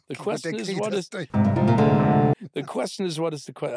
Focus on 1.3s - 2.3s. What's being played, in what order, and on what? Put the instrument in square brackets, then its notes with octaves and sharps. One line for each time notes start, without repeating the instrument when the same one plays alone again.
[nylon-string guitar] G#2 [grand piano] C3
[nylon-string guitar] G2
[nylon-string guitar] G#2 [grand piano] F3
[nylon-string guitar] A#2
[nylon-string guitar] D2 D3 [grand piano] G#3
[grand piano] C3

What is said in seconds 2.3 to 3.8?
the question is what is the question.